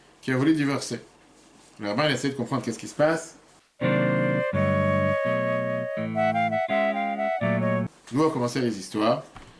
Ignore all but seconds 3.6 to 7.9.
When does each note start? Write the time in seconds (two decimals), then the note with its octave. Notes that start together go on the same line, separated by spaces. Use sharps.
3.81 C3 D#3 F#3 A#3 D4 C5 D5
4.53 G2 D3 F#3 A3 C#5 D#5
5.25 B2 F#3 A3
5.97 A2 E3 A3
6.15 E5 F#5
6.33 F5 G5
6.50 E5 F#5
6.68 G#3 C#4 F4 E5 F#5
6.93 F5 G5
7.17 E5 F#5
7.41 A#2 F#3 A3 D5 E5
7.59 C#5 D#5